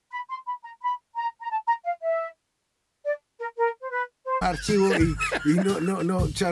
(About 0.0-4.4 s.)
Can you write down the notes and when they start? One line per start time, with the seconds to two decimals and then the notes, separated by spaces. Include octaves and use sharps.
0.12 B5
0.30 C6
0.47 B5
0.63 A#5
0.81 B5
1.15 A#5
1.40 A#5
1.51 A5
1.67 A#5
1.85 F5
2.01 E5
3.05 D5
3.39 A#4
3.57 A#4
3.81 C5
3.90 B4
4.26 C5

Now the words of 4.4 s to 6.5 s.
archivos y, y no, no, no, o sea,